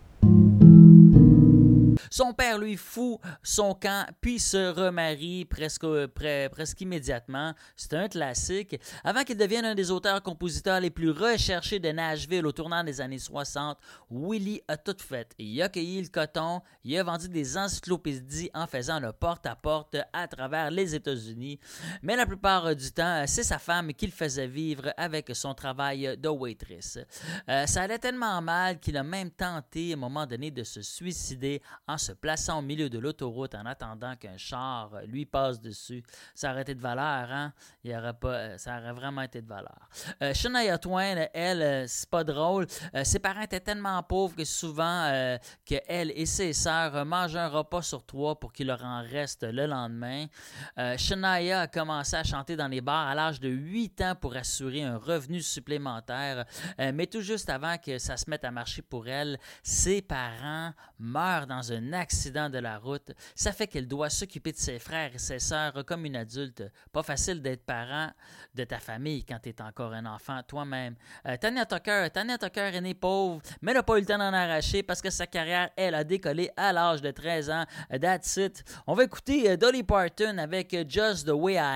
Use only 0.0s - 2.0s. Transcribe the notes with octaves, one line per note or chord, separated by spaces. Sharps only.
G#2 F3
E3 G#3
A#1 D3 D#3 B3